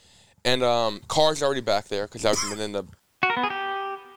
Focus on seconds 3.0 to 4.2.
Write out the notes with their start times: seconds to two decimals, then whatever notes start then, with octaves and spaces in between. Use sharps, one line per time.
3.23 F#4
3.30 A#4
3.37 B3
3.43 G#4
3.50 G4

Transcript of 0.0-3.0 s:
and um, car's already back there because I've been in the